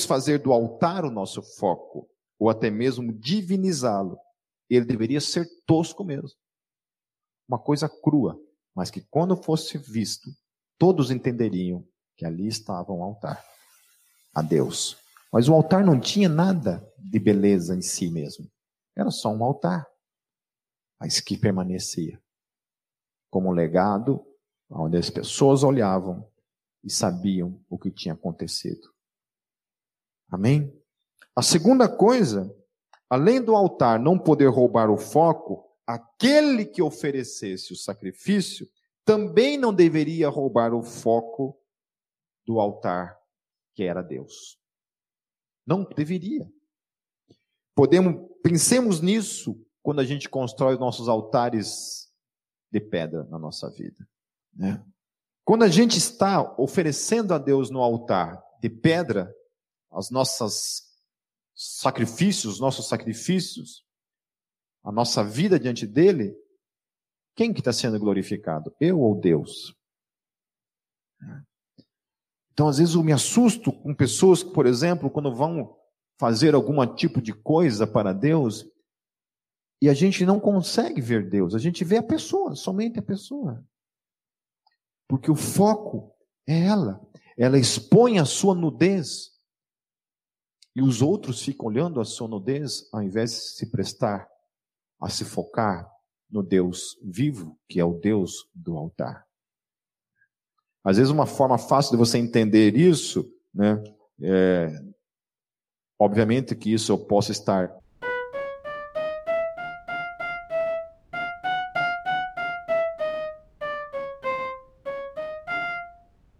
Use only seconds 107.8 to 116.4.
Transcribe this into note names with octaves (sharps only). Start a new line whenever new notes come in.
B4
C#5
D5
D#5
E5
F5
F5
F5
E5
F5
F#5
F5
F#5
F5
E5
D#5
D5
C#5
C5
C#5
D#5
F5